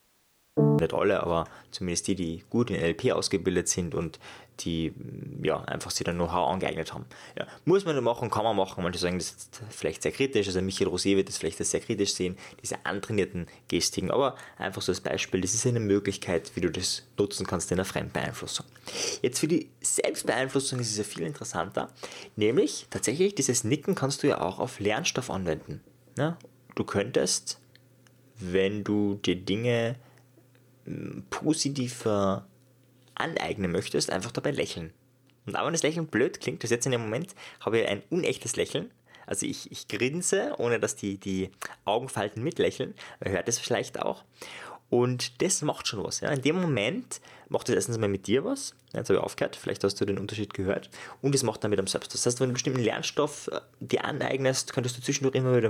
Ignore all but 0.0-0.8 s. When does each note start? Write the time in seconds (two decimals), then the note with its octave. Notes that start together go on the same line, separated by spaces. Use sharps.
0.57 D3 A3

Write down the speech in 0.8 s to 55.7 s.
nicht alle, aber zumindest die, die gut in NLP ausgebildet sind und die ja, einfach sich dann Know-how angeeignet haben. Ja, muss man machen, kann man machen. Manche sagen, das ist vielleicht sehr kritisch, also Michael Rosé wird das vielleicht sehr kritisch sehen, diese antrainierten Gestiken, aber einfach so als Beispiel, das ist eine Möglichkeit, wie du das nutzen kannst in der Fremdbeeinflussung. Jetzt für die Selbstbeeinflussung ist es ja viel interessanter, nämlich tatsächlich dieses Nicken kannst du ja auch auf Lernstoff anwenden. Ja, du könntest, wenn du dir Dinge positiver aneignen möchtest, einfach dabei lächeln. Und auch wenn das Lächeln blöd klingt, das jetzt in dem Moment habe ich ein unechtes Lächeln. Also ich, ich grinse, ohne dass die, die Augenfalten mitlächeln. Man hört es vielleicht auch. Und das macht schon was. Ja. In dem Moment macht es erstens mal mit dir was. Jetzt habe ich aufgehört, vielleicht hast du den Unterschied gehört. Und es macht dann mit dem Selbst. Das heißt, wenn du einen bestimmten Lernstoff äh, dir aneignest, könntest du zwischendurch immer wieder